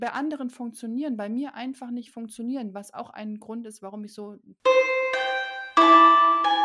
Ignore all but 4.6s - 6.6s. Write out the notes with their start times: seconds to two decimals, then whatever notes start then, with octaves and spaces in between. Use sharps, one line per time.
4.65 C5
5.13 G5
5.77 E4 A5 D6
6.44 G#5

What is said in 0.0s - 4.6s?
bei anderen funktionieren, bei mir einfach nicht funktionieren, was auch ein Grund ist, warum ich so ein